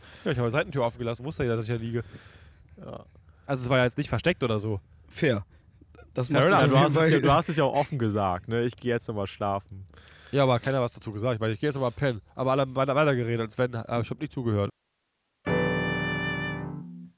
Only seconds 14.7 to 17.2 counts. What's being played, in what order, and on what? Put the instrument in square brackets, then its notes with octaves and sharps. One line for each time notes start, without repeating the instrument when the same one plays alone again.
[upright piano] D#1 B4 [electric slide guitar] D3 [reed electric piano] F3 B3 [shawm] D5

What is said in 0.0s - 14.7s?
Ja, ich habe die Seitentür offen gelassen, wusste ja, dass ich hier liege. Also es war ja jetzt nicht versteckt oder so. Fair. Das Ja, macht Ja, auf du, hast es ja, du hast es ja auch offen gesagt, ne? Ich gehe jetzt nochmal schlafen. Ja, aber keiner hat was dazu gesagt. Ich meine, ich gehe jetzt mal pennen. Aber alle haben weiter, weiter geredet, als wenn, aber ich habe nicht zugehört.